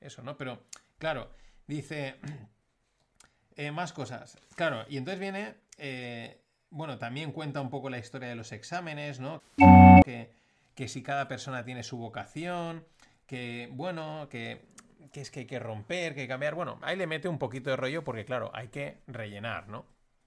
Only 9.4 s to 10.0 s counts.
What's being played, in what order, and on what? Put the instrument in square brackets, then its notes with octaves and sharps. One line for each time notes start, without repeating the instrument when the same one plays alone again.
[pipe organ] F#2 F#3 B3 F#5 A5